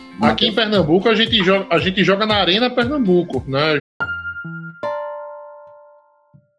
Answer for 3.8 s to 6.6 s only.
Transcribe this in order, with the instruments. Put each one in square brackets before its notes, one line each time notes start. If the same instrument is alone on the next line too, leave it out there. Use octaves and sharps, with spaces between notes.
[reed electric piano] F2 [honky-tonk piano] F6
[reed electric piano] E3
[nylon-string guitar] D5 [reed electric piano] A5 A#5 C6